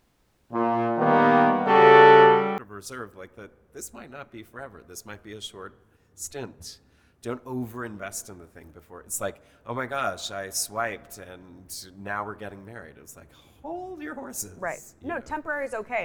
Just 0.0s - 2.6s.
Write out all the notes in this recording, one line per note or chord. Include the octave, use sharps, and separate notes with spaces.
A#2
D#3 G3 A#3 B3
C#3 G3 F#4 A4